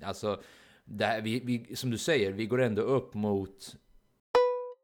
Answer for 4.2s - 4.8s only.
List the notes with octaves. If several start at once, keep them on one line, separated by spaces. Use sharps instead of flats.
B4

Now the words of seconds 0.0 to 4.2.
Alltså, det här, vi, vi, som du säger, vi går ändå upp mot